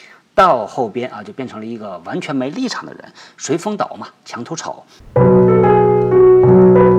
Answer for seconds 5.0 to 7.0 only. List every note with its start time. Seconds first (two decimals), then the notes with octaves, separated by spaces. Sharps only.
5.16 B2 F#3 B4
5.48 A4
5.63 G#4
6.11 F#4
6.43 B2 F#3
6.75 B4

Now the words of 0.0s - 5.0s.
到后边啊就变成了一个完全没立场的人，随风倒嘛，墙头草。